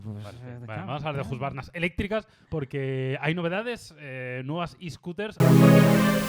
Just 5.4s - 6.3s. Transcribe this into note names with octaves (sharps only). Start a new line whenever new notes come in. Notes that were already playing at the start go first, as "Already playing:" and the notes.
Already playing: C3 E3 G#3
C#5 D#5
C5 D5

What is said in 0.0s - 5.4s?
Pues, Vale, eh, vale, vamos a hablar de. Husqvarnas eléctricas porque hay novedades, eh, nuevas e-scooters.